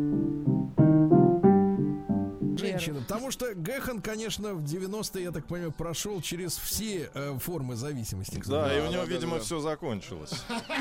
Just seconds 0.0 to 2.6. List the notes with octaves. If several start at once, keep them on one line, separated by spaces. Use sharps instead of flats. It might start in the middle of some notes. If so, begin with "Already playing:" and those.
Already playing: D3 D4
C2
C3 D#3 G3
C2 D#3 D#4
C3 D#3 F3 G3 F4
G2 G3 G4
D3 G3
G2
D3 G3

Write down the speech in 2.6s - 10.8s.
женщины. Потому что Гэхан, конечно, в 90-е, я так понимаю, прошел через все э, формы зависимости. к Да, и у Да, него, да, да, видимо, да. все закончилось.